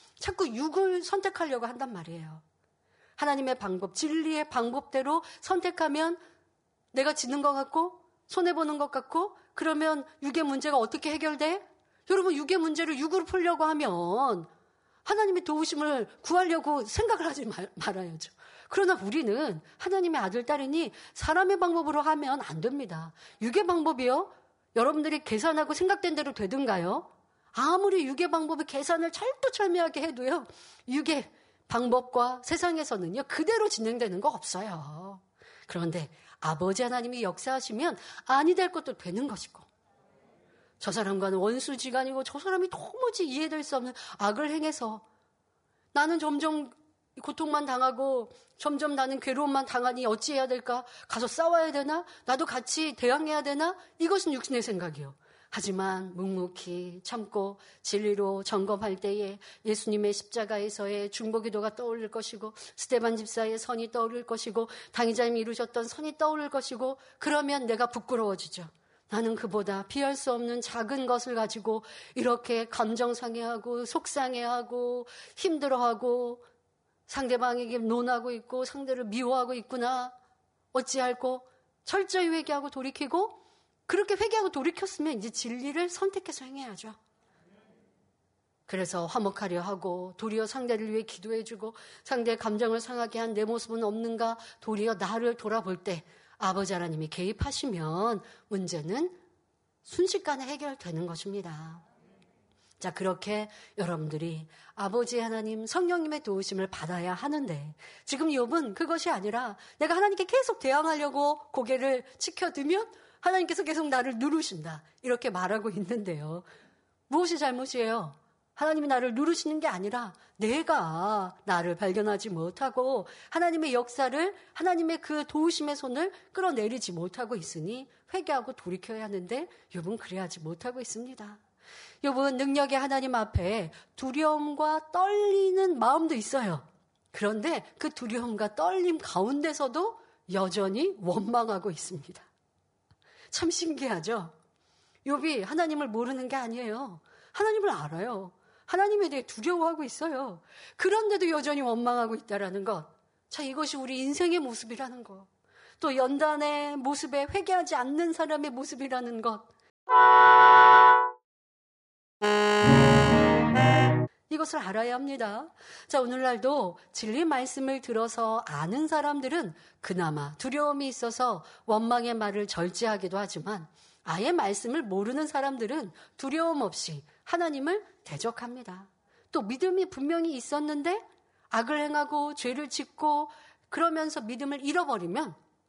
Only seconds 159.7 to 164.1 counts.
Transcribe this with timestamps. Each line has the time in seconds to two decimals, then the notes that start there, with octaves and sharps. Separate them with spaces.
159.90 F#4 A4 B4
162.23 G#3
162.64 D#2 A#2 C#3
163.07 D#3 A#3
163.54 B2 D#3 C4